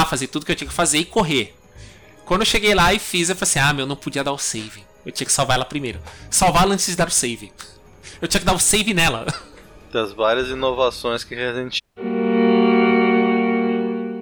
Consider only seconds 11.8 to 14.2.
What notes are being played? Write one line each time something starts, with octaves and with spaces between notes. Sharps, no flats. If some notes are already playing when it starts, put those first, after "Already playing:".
G3 A#3 F#4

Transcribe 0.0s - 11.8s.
fazer tudo que eu tinha que fazer e correr. Quando eu cheguei lá e fiz, eu falei assim, ah, meu, não podia dar o save. Eu tinha que salvar ela primeiro. Salvá-la antes de dar o save. Eu tinha que dar o save nela. Das várias inovações que Resident